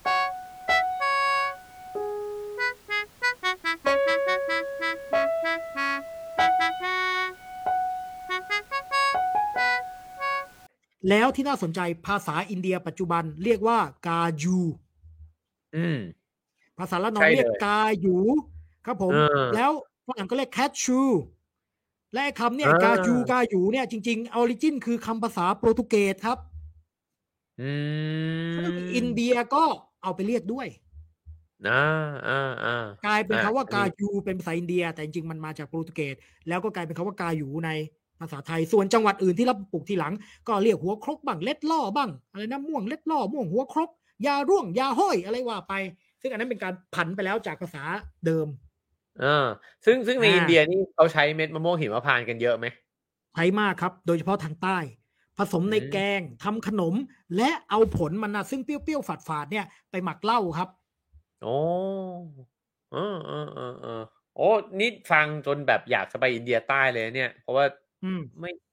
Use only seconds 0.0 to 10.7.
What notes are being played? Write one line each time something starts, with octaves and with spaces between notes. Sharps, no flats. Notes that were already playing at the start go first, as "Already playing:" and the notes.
C#5 F#5
E5 F#5
C#5
G#4
B4
G#4
B4
F#4
E4
C#4 C#5
E4
F#4
E4
E4
C#4 E5
E4
C#4
E4 F#5
E4
F#4
F#5
F#4
G#4
C#5
C#5
F#5
G#5
B4 F#5
C#5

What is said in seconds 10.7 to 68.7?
แล้วที่น่าสนใจภาษาอินเดียปัจจุบันเรียกว่ากายูอืมภาษาระนองใช่เลยเรียกกาหยูครับผมเออแล้ว ฝรั่งก็เรียก cashew และไอ้คำเนี่ยเออกาจูกาหยูเนี่ยจริงๆ origin คือคำภาษาโปรตุเกสครับ อืมซึ่งอินเดียก็เอาไปเรียกด้วยอ่าอ่าอ่ากลายเป็นอะคำว่าอันนี้กายูเป็นภาษาอินเดีย แต่จริงๆมันมาจากโปรตุเกสแล้วก็กลายเป็นคำว่ากาหยูในภาษาไทยส่วนจังหวัดอื่นที่รับปลูกทีหลังก็เรียกหัวครกบ้างเล็ดล่อบ้างอะไรนะม่วงเล็ดล่อม่วงหัวครกยาร่วงยาห้อยอะไรว่าไปซึ่งอันนั้นเป็นการผันไปแล้วจากภาษาเดิมเออซึ่งซึ่งในอ่าอินเดียนี่เขาใช้เม็ดมะม่วงหิมพานต์กันเยอะไหมใช้มากครับ โดยเฉพาะทางใต้ผสมในอืมแกงทำขนมและเอาผลมันนะซึ่งเปรี้ยวๆฝาดๆเนี่ยไปหมักเหล้าครับโอ้เออเออเออเออโอ้นี่ฟังจนแบบอยากจะไปอินเดียใต้เลยเนี่ย เพราะว่าอืมไม่